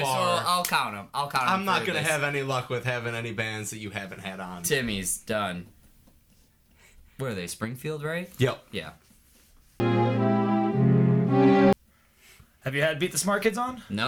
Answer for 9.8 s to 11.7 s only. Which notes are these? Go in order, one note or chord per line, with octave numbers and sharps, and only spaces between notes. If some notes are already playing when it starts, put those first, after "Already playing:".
Already playing: A#2 G3 C4 F4 G#4
G#3 E4 G4
C3 F3 G#3
C3 G3 C#4 G4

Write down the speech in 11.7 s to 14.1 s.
Have you had Beat the Smart Kids on? No,